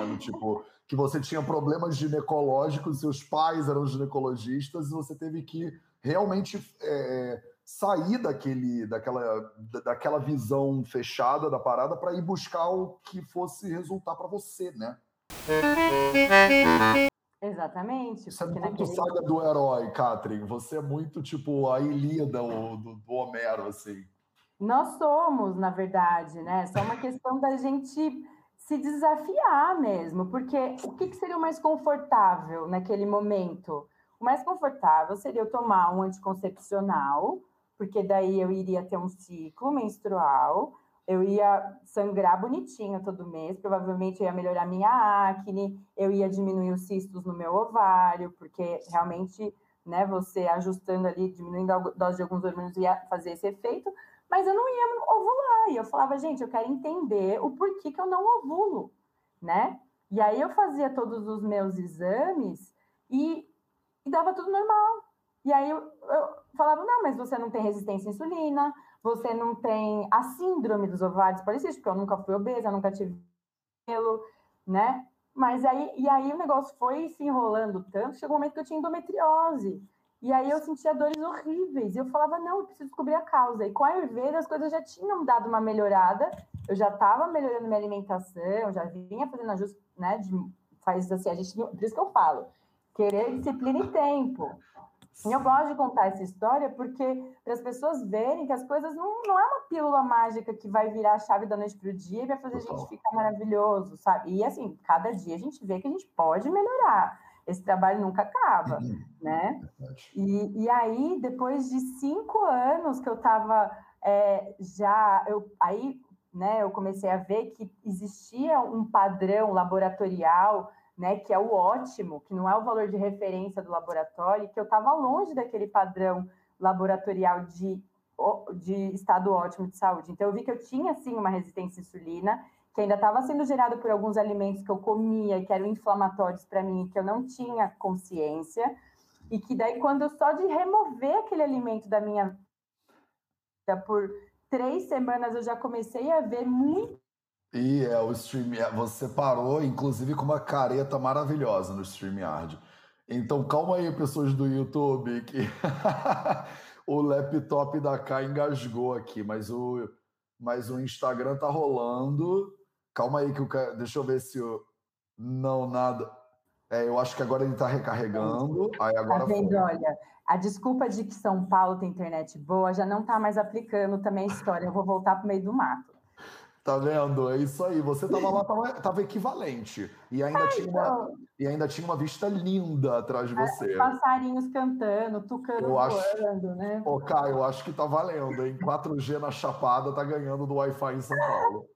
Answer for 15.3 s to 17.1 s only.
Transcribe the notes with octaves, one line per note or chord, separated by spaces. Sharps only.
D#3
D4
E4
C#3
C#4
G3
C#4
E2
A2
C#4